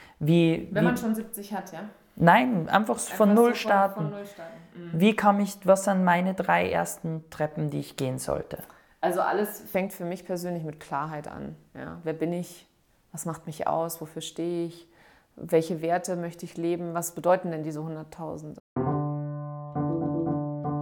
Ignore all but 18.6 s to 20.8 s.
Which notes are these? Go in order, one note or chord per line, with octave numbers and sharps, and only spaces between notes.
C3
D3
D3
E3
D3
E3
D3
D3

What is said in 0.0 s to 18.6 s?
wie... Wenn wie, man schon 70 hat, ja. Nein, einfach, einfach von, null so starten. Von, null starten. Mhm. Wie kam ich, was sind meine drei ersten Treppen, die ich gehen sollte? Also alles fängt für mich persönlich mit Klarheit an. Ja. Wer bin ich? Was macht mich aus? Wofür stehe ich? Welche Werte möchte ich leben? Was bedeuten denn diese 100.000?